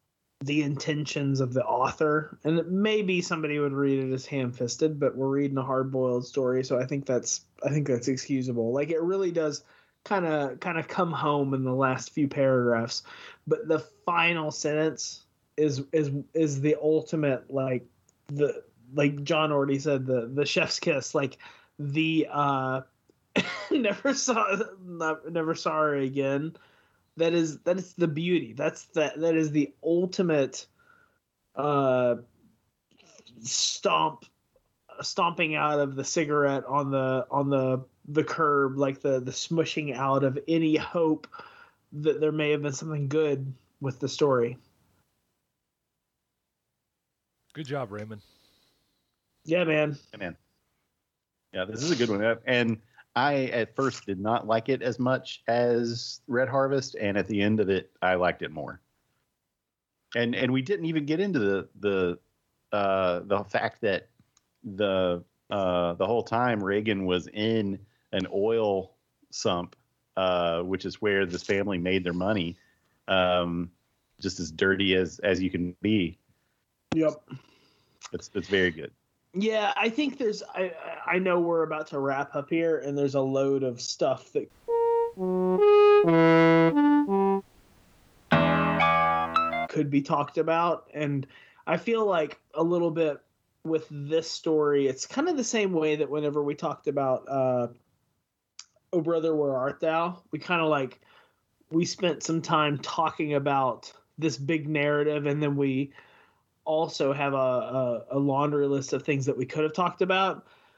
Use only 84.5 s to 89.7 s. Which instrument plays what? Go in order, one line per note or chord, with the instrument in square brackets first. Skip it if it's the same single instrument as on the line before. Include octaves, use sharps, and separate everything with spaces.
[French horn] A#4
F#3
G#4
E3
D4
G3
[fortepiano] E2 [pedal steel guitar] G#3 D4
[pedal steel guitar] F#5 G#5 D6
E6
F5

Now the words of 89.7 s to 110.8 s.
could be talked about, and I feel like a little bit with this story, it's kind of the same way that whenever we talked about uh, "Oh Brother, Where Art Thou," we kind of like we spent some time talking about this big narrative, and then we also have a, a, a laundry list of things that we could have talked about